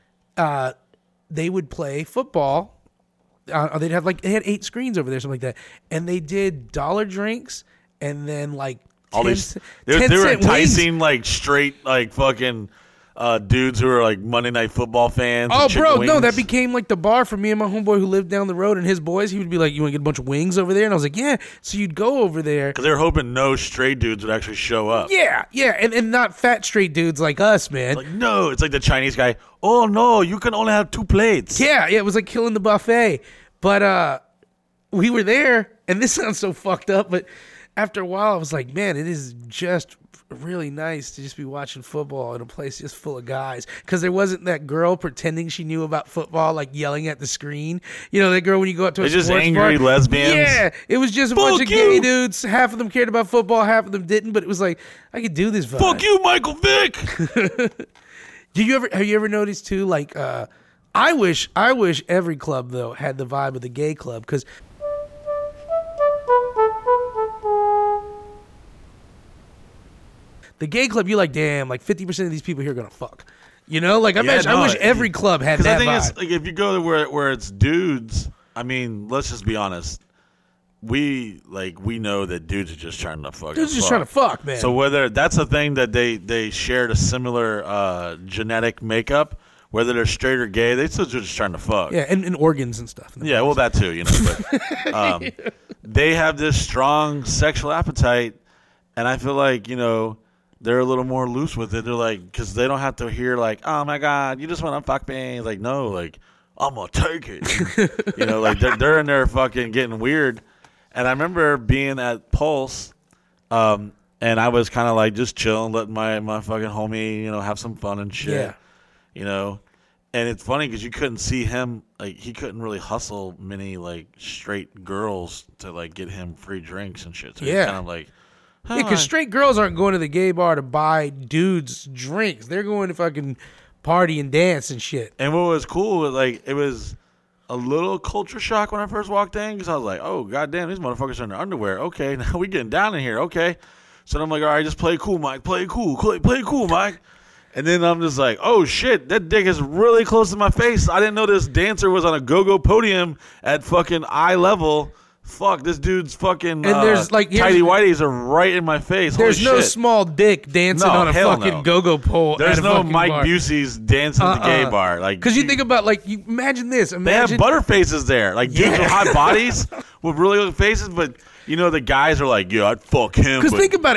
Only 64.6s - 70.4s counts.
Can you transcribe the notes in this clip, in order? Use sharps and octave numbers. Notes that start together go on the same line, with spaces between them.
D5
D5
E5
D5
B4
A4
B4
A4
G#4